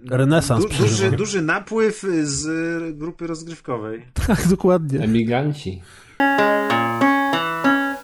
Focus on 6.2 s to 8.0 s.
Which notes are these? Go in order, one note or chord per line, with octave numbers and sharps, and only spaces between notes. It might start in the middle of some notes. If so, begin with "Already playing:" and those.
Already playing: C#4
G#3
A#2
C#4
E3
C#4